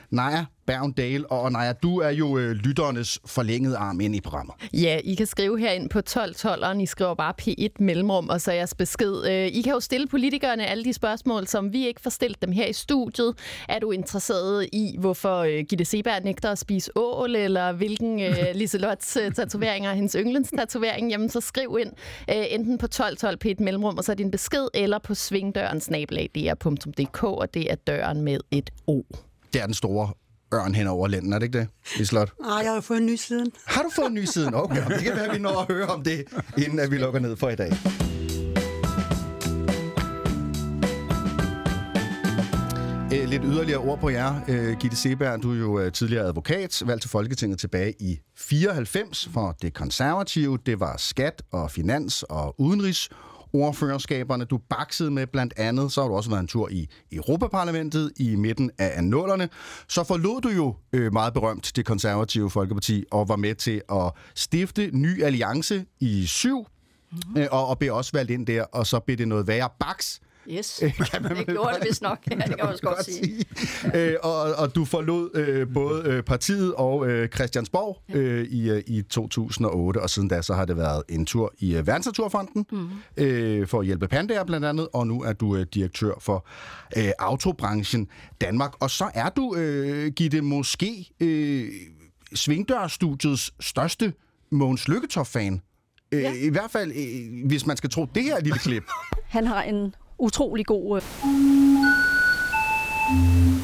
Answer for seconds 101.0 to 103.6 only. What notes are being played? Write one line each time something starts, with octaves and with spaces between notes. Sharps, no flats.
C#4
F#6
A5
F2